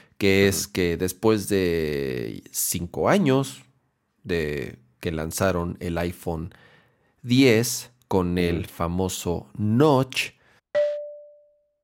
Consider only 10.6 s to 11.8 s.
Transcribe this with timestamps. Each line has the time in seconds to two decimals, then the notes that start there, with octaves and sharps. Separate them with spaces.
10.75 D5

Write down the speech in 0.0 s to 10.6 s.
que es que después de cinco años de que lanzaron el iPhone 10 con el famoso notch,